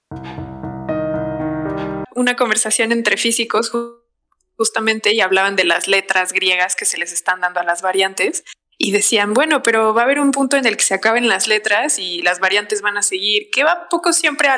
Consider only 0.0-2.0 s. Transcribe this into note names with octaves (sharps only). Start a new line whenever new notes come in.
C2
C2
C2
D#3 D#5
C2
D#3
G3